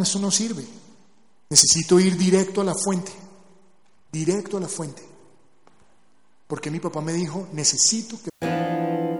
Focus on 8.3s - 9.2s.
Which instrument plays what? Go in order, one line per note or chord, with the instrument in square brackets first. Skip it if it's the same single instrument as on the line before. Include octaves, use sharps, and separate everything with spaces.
[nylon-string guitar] E3 F3 B3 D4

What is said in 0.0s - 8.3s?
eso no sirve. Necesito ir directo a la fuente, directo a la fuente. Porque mi papá me dijo, necesito que